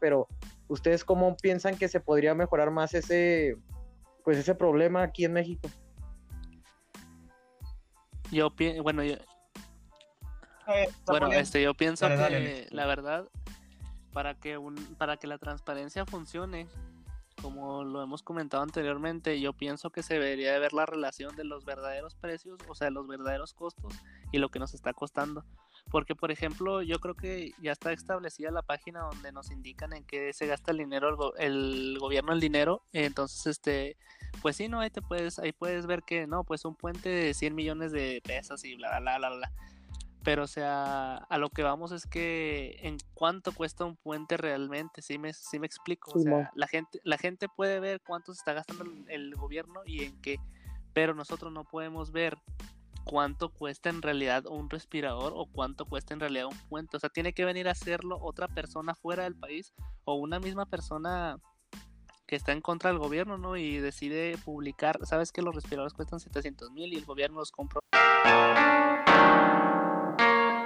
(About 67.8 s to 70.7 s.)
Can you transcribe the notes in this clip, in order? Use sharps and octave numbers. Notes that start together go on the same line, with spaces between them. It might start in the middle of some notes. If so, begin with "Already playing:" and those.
G4 A#4 E5 F5
A#2 C#5 G#5 A5
C#4 D4
D#3 F3 F#3 A3 C#4 D4
A#3 C#5